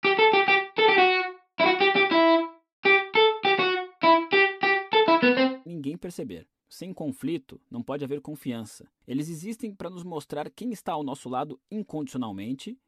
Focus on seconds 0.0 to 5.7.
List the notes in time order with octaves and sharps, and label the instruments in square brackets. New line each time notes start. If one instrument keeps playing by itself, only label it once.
[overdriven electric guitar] G4
A4
G4
G4
A4
G4
F#4
E4
F#4
G4
G4
E4
G4
A4
G4
F#4
E4
G4
G4
A4
E4
B3
C4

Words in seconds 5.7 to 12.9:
ninguém perceber. Sem conflito, não pode haver confiança. Eles existem para nos mostrar quem está ao nosso lado incondicionalmente